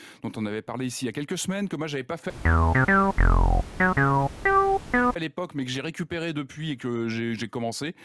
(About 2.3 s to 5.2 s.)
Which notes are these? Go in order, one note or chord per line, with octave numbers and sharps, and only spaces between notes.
E2
C3
G3
F1
F#3
C#3
G4
B3